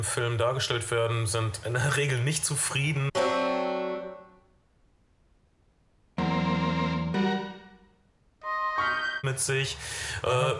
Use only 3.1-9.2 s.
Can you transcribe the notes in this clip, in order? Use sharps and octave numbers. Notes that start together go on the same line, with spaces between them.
F#3 A3 C4 D4
E2 F#3 A#3 C4
G3 F#4 A#4
D#5 C6
C#6 F6 G6 B6